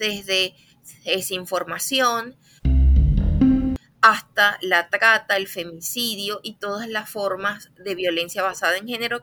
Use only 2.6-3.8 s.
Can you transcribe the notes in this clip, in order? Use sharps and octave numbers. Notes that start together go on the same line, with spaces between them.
C2
G1
D#1
C4